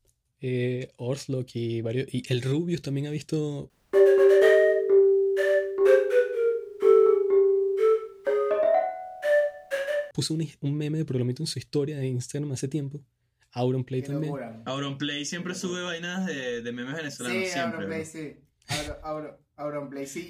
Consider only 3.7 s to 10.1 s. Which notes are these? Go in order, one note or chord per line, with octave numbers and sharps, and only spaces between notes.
G4 D5
C#5
G4 C#5
D5
A4 D#5
G4
D5
G4
G#4 C5
B4
A#4
G4 A4
G#4
G4
A4
G#4 C#5
D#5
E5
F#5
D5
C#5
D5